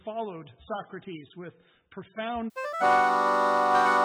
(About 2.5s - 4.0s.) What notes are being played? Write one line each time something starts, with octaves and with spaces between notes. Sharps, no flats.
C5
D5
E5
G3 B3 D4 F#4 F#5
G5
F#5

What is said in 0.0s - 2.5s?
followed Socrates with profound